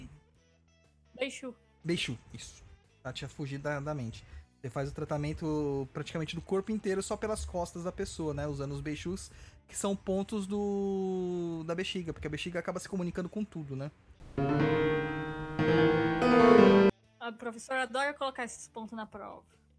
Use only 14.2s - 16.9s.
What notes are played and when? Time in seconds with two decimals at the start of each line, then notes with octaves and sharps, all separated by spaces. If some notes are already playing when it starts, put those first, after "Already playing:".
14.38 C#3
14.49 D3
14.60 D#3
15.59 D#3
15.68 E3
15.78 D#3
16.22 B3
16.31 A#3
16.39 A3
16.49 G#3
16.58 G3